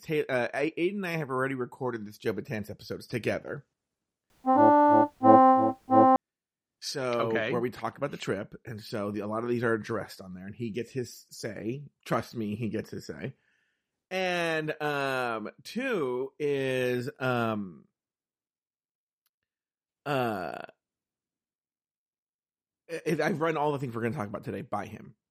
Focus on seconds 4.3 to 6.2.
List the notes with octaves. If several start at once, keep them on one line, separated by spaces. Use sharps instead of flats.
C4
A2 D4
A2
A2 C4
A2
A2 C4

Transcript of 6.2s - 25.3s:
So Okay. where we talk about the trip, and so the, a lot of these are addressed on there, and he gets his say. Trust me, he gets his say. And um two is um uh it, I've run all the things we're going to talk about today by him,